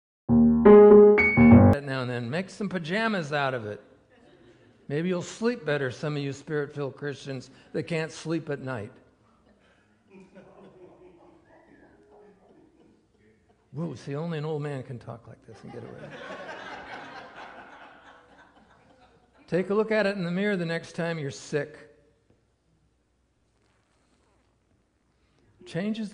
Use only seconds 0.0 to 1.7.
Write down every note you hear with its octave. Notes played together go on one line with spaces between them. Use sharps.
D#2
G#3
G#3
C#7
D#2
G1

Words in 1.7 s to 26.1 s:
it now and then. Make some pajamas out of it. Maybe you'll sleep better, some of you spirit filled Christians that can't sleep at night. Whoa, see, only an old man can talk like this and get away. Take a look at it in the mirror the next time you're sick. Changes